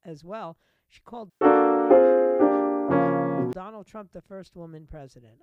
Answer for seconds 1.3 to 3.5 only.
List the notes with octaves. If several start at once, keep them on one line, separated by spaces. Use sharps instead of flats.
A#3 D4 F#4 A4
C4 F4 G#4 C5
A#3 D4 G4
C#3 F3 A#3 C#4
B2